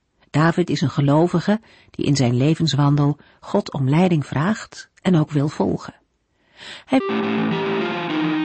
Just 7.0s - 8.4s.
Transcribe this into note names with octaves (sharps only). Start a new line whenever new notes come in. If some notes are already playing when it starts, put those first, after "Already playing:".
Already playing: G4
A2
A2
E3
E3 G4
A2
E3 F4
E3
E3 D#4
E3